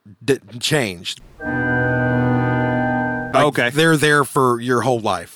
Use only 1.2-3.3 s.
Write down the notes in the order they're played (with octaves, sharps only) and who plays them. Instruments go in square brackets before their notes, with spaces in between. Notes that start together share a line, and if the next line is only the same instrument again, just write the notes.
[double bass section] E2 B2 B3 [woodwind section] D#3 D4 G5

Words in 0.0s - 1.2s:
d- changed.